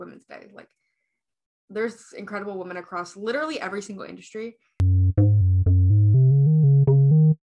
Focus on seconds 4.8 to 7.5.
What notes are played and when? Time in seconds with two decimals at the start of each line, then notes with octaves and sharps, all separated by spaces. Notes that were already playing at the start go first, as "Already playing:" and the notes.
Already playing: F#2
5.17 G#2
5.41 F#2
5.66 F#2
5.90 G#2
6.14 C3
6.30 C#3
6.46 D#3
6.63 C#3
6.87 C#3
7.11 D#3